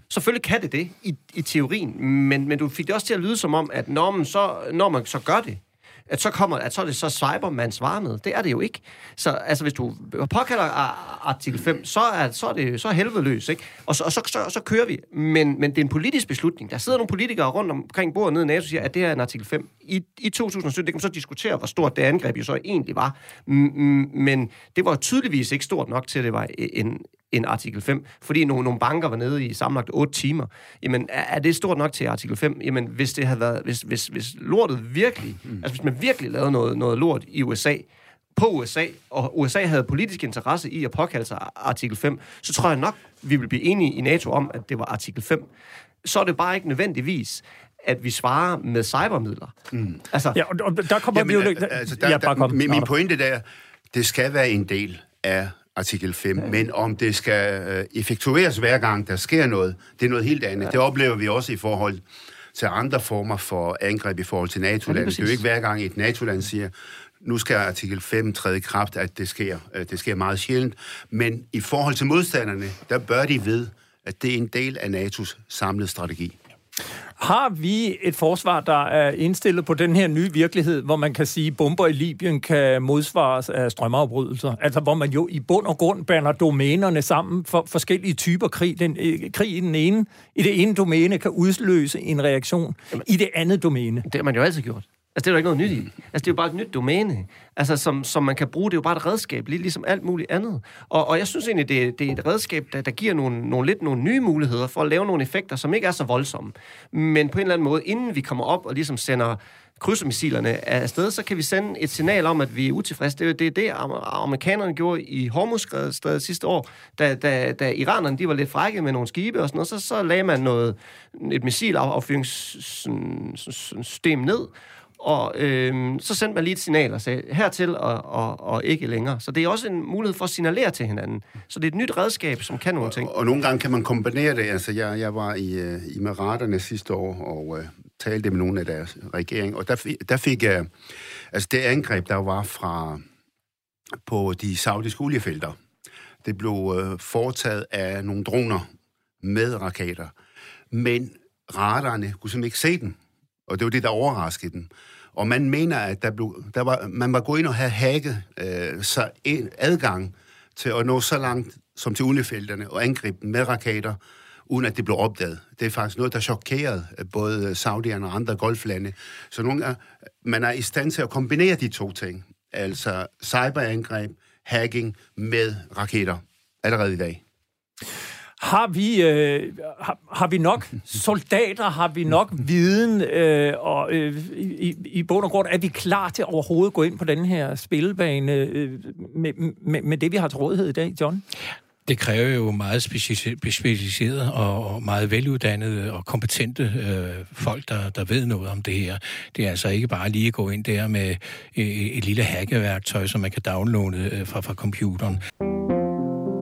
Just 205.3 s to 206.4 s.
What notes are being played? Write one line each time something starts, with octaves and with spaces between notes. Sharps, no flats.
E2 G3
F3 C4
C3
G3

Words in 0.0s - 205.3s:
Selvfølgelig kan det det i, i teorien, men, men du fik det også til at lyde som om, at når man så, når man så gør det, at så kommer, at så er det så Cyberman svarer med. Det er det jo ikke. Så altså, hvis du påkalder artikel 5, så er, så er det så er helvede løs, ikke? Og, så, og så, så, så, kører vi. Men, men det er en politisk beslutning. Der sidder nogle politikere rundt omkring bordet nede i NATO og siger, at det er en artikel 5. I, I 2017, det kan man så diskutere, hvor stort det angreb jo så egentlig var. Men det var tydeligvis ikke stort nok til, at det var en, en artikel 5, fordi nogle, nogle banker var nede i sammenlagt 8 timer. Jamen, er, er det stort nok til artikel 5? Jamen, hvis det havde været, hvis, hvis, hvis lortet virkelig, mm. altså hvis man virkelig lavede noget, noget lort i USA, på USA, og USA havde politisk interesse i at påkalde sig artikel 5, så tror jeg nok, vi vil blive enige i NATO om, at det var artikel 5. Så er det bare ikke nødvendigvis, at vi svarer med cybermidler. Mm. Altså, ja, og der kommer jamen, vi jo... Altså, der, ja, bare kom. Min, min pointe der, det skal være en del af artikel 5, ja. men om det skal øh, effektueres hver gang, der sker noget, det er noget helt andet. Ja. Det oplever vi også i forhold til andre former for angreb i forhold til NATO-lande. Ja, det er jo ikke hver gang et NATO-land siger, nu skal artikel 5 træde i kraft, at det sker. Øh, det sker meget sjældent. Men i forhold til modstanderne, der bør de ved, at det er en del af NATO's samlede strategi. Har vi et forsvar, der er indstillet på den her nye virkelighed, hvor man kan sige, at bomber i Libyen kan modsvares af strømafbrydelser? Altså, hvor man jo i bund og grund bander domænerne sammen for forskellige typer krig. Den, øh, krig i, den ene, i det ene domæne kan udløse en reaktion Jamen, i det andet domæne. Det har man jo altid gjort. Altså, det er jo ikke noget nyt i. Altså, det er jo bare et nyt domæne, altså, som, som man kan bruge. Det er jo bare et redskab, lige ligesom alt muligt andet. Og, og jeg synes egentlig, det, det er et redskab, der, der giver nogle, nogle lidt nogle nye muligheder for at lave nogle effekter, som ikke er så voldsomme. Men på en eller anden måde, inden vi kommer op og ligesom sender krydsermissilerne afsted, så kan vi sende et signal om, at vi er utilfredse. Det er det, det amerikanerne gjorde i Hormuzstrædet sidste år, da, da, da iranerne de var lidt frække med nogle skibe og sådan noget, så, så lagde man noget, et missilaffyringssystem ned, og øh, så sendte man lige et signal og sagde, hertil og, og, og ikke længere. Så det er også en mulighed for at signalere til hinanden. Så det er et nyt redskab, som kan nogle ting. Og, og nogle gange kan man kombinere det. Altså, jeg, jeg var i, i Maraterne sidste år og uh, talte med nogle af deres regering, og der, der fik jeg... Uh, altså, det angreb, der var fra på de saudiske oliefelter, det blev uh, foretaget af nogle droner med raketter. Men radarerne kunne simpelthen ikke se dem. Og det var det, der overraskede dem. Og man mener, at der blev, der var, man var gået ind og have hacket øh, så en adgang til at nå så langt som til oliefelterne og angribe dem med raketter, uden at det blev opdaget. Det er faktisk noget, der chokerede øh, både Saudierne og andre golflande. Så nogle er, man er i stand til at kombinere de to ting. Altså cyberangreb, hacking med raketter allerede i dag. Har vi, øh, har, har vi nok soldater? Har vi nok viden? Øh, og øh, i, i bund og grund er vi klar til overhovedet at gå ind på den her spillebane øh, med, med, med det, vi har til rådighed i dag, John? Det kræver jo meget specialiserede og meget veluddannede og kompetente øh, folk, der, der ved noget om det her. Det er altså ikke bare lige at gå ind der med et, et lille hackeværktøj, som man kan downloade øh, fra, fra computeren.